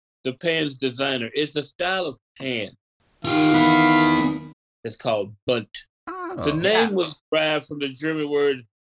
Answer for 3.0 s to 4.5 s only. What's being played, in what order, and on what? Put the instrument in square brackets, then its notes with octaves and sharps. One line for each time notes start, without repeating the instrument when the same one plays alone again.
[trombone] D#3 [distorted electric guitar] F4 G4 [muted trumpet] F5
[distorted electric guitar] B3 E4 [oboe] B5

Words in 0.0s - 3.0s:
the pan's designer. It's a style of pan